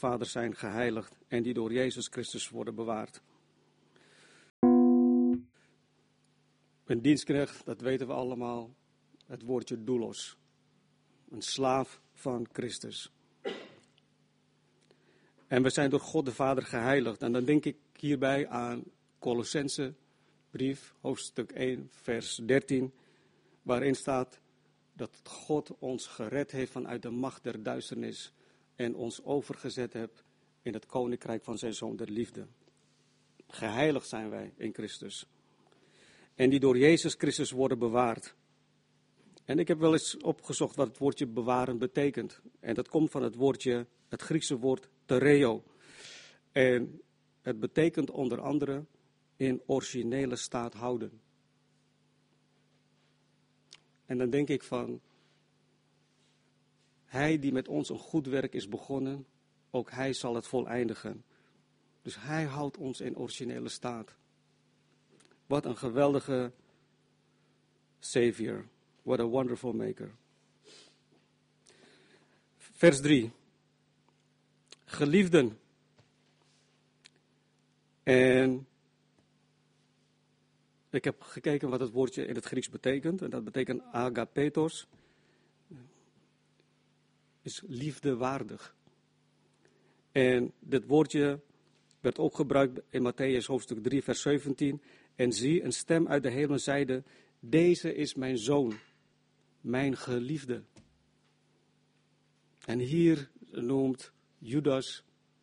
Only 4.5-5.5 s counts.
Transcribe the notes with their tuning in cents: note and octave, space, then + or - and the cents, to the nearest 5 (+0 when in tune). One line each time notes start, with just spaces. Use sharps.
B3 +0 F4 +0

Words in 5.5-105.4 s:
Een dienstknecht, dat weten we allemaal, het woordje doulos. Een slaaf van Christus. En we zijn door God de Vader geheiligd. En dan denk ik hierbij aan Colossense brief, hoofdstuk 1, vers 13, waarin staat dat God ons gered heeft vanuit de macht der duisternis en ons overgezet hebt in het koninkrijk van zijn zoon der liefde. Geheiligd zijn wij in Christus. En die door Jezus Christus worden bewaard. En ik heb wel eens opgezocht wat het woordje bewaren betekent. En dat komt van het woordje, het Griekse woord tereo. En het betekent onder andere in originele staat houden. En dan denk ik van, hij die met ons een goed werk is begonnen, ook hij zal het voleindigen. Dus hij houdt ons in originele staat. Wat een geweldige Savior. What a wonderful maker. Vers 3. Geliefden. En ik heb gekeken wat het woordje in het Grieks betekent. En dat betekent agapetos is liefdewaardig. En dit woordje werd ook gebruikt in Matthäus hoofdstuk 3, vers 17. En zie, een stem uit de hemel zeide, deze is mijn zoon, mijn geliefde. En hier noemt Judas,